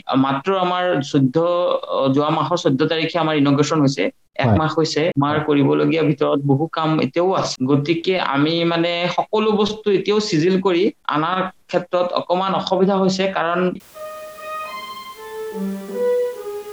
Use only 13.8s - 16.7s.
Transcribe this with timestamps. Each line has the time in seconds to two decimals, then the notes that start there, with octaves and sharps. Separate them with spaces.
13.94 D#5
14.36 D#5
14.70 C6
15.17 A4
15.54 G3
15.91 B4
16.36 G#4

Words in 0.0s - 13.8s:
মাত্ৰ আমাৰ চৈধ্য যোৱা মাহৰ চৈধ্য তাৰিখে আমাৰ ইনগ্ৰেশ্যন হৈছে। এক মাহ হৈছে আমাৰ কৰিবলগীয়া ভিতৰত বহু কাম এতিয়াও আছে। গতিকে আমি মানে সকলো বস্তু এতিয়াও চিজিল কৰি আনাৰ ক্ষেত্ৰত অকমান অসুবিধা হৈছে কাৰণ